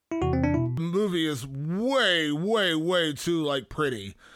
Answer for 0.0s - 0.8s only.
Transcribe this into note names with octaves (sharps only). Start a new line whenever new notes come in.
E4
E2 C3 E3 F#4
C4
D4
B2 E4